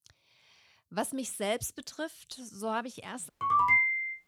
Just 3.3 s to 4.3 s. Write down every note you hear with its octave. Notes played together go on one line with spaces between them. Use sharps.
C#6
D6
B5
C7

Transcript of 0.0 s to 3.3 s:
Was mich selbst betrifft, so habe ich erst